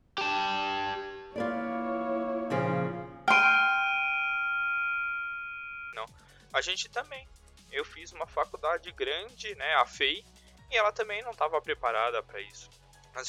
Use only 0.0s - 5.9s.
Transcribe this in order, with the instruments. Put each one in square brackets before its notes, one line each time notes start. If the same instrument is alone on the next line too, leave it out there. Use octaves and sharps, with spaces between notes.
[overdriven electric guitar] G4 A5
[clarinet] A#3 [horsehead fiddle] E4 C#5 [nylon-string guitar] F4 B4 D5
[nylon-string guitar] A#2 C#3 F3
[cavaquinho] G5 C6 [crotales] F6 D7 D#7